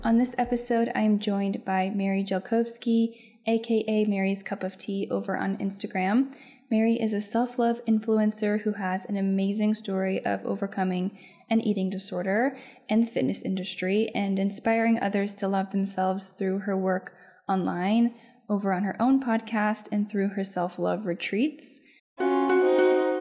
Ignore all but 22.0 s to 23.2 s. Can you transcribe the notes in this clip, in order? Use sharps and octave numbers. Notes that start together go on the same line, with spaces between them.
C#4 F4 F#4
F#4
C4 D#4
F#4